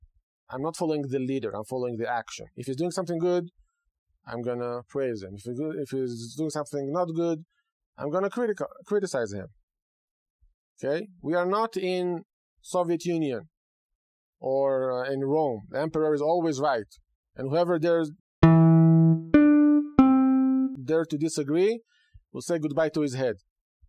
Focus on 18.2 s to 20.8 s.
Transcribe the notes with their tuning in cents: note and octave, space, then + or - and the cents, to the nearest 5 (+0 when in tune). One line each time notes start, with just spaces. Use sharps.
E3 -20
D4 +10
C4 +10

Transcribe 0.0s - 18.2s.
I'm not following the leader, I'm following the action. If he's doing something good, I'm gonna praise him. If, he's doing something not good, I'm gonna criti- criticize him. Okay, we are not in Soviet Union or uh, in Rome. The emperor is always right, and whoever dares